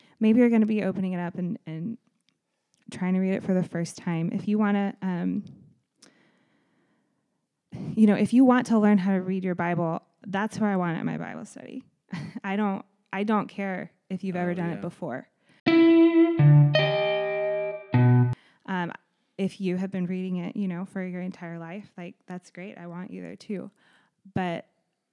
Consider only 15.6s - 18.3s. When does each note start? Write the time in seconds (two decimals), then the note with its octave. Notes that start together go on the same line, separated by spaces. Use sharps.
15.68 E4
16.39 D3
16.75 G4 D#5
17.94 B2